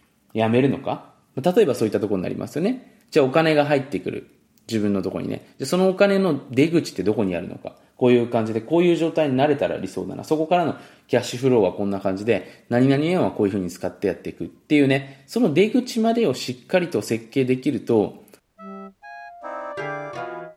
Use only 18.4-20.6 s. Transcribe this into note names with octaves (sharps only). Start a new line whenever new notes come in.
G3 E5
F5 G#5
C4 D#4 E4 D5
D3 E4 G4 G#4 F5 D6
E3 B3 F4 F#4 D#5